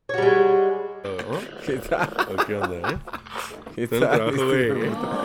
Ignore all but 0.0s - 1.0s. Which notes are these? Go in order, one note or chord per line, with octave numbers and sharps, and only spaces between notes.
G3 G#3 F#4 C#5